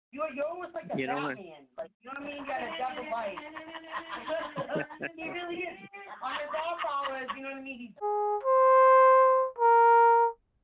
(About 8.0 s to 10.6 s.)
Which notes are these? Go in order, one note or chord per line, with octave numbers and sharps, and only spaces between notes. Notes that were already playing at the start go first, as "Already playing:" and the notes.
Already playing: G#4
C5
A#4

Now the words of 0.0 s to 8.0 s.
You're you're almost like a You know, Batman, like you know what I mean? You got a double life. he really is. On his off hours, you know what I mean?